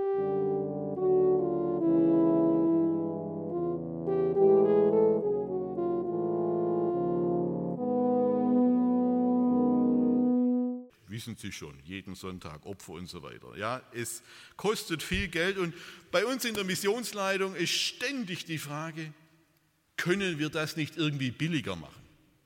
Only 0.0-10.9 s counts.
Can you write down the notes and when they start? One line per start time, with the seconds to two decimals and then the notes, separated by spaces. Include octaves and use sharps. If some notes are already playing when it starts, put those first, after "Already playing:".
Already playing: G4
0.12 F#2 D3 G3
0.97 D#2 D3 F#3 F#4
1.40 F4
1.82 D#2 C#3 E3 G#3 E4
2.67 G2 E3 G#3
3.51 E2 C#3 E3 F4
4.08 G4
4.36 A2 E3 G#3 G4
4.65 G#4
4.93 A4
5.20 D#2 C#3 F#3 G#4
5.50 F#4
5.78 F4
6.05 A2 E3 G#3 F4
6.91 D#2 C#3 F3
7.75 G#2 D#3 G#3 B3
8.60 A2 F#3
9.45 F#2 D#3 G#3